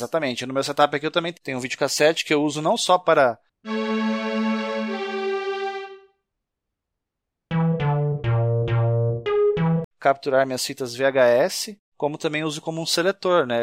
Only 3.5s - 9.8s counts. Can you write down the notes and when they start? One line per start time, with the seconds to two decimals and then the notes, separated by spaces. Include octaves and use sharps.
3.63 A3 C#5
4.86 G4
7.51 E3
7.80 D3
8.24 A#2
8.68 A#2
9.26 G#4
9.57 E3